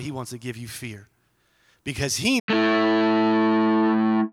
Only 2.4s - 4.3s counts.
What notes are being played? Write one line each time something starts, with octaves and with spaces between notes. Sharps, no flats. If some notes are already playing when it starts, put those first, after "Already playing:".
A3 E4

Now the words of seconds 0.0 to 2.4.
he wants to give you fear. Because he